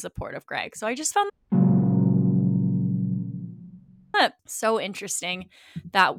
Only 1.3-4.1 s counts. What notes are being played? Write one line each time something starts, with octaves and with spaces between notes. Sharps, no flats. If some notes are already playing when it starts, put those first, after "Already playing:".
A#2 C#3 F3 F#3 G#3